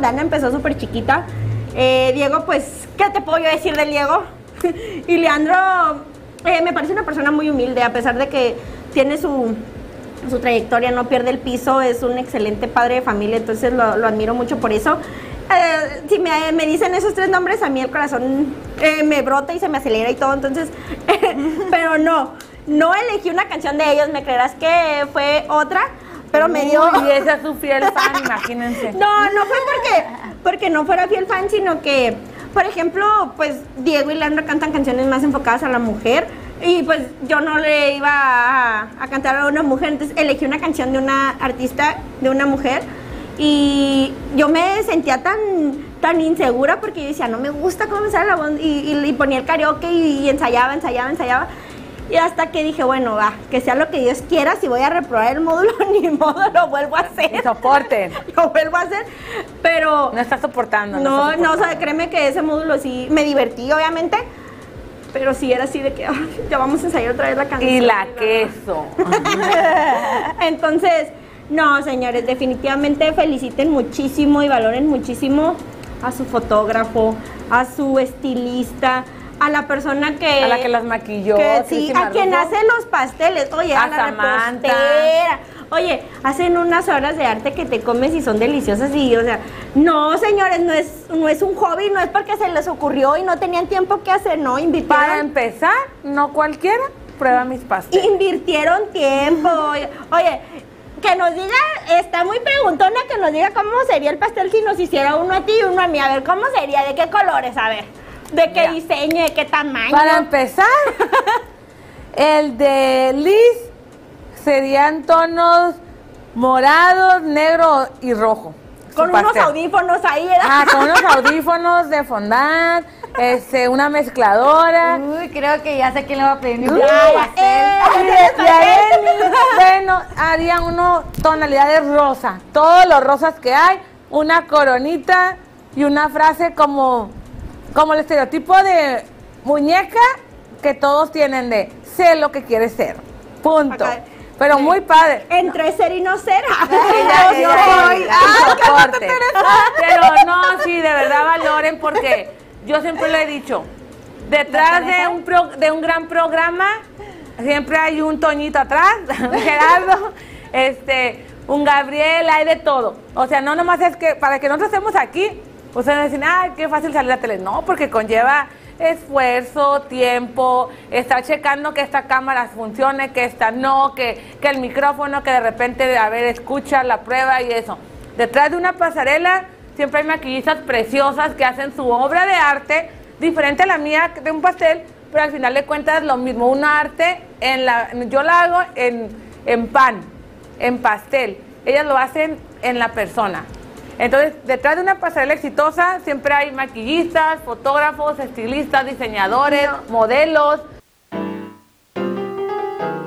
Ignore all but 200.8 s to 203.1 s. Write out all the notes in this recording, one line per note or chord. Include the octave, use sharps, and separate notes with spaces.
G2 E3 A3 D4
B2 G3 C4 F4
G4
G4
G#4
G4
D#3 F#3 B3 E4 G#4